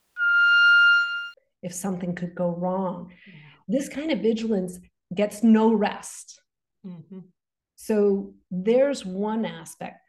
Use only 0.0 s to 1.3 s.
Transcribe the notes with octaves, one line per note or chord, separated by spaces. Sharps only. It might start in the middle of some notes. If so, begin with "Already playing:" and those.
F6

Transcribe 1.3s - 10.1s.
if something could go wrong. This kind of vigilance gets no rest. Mm-hmm. So there's one aspect.